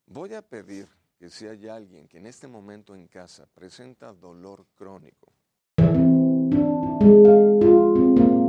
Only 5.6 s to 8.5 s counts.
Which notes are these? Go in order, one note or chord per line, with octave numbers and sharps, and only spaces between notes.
E3
C4
D4
E4
G#3
F5
F4
C4
A#3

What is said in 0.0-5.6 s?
Voy a pedir que si hay alguien que en este momento en casa presenta dolor crónico,